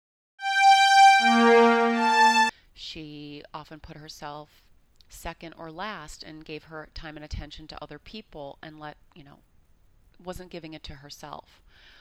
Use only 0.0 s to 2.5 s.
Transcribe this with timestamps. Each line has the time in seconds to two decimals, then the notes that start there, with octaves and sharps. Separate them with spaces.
0.39 G5
1.19 A#3
1.91 A5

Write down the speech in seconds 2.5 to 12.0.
She often put herself second or last and gave her time and attention to other people and let, you know, wasn't giving it to herself.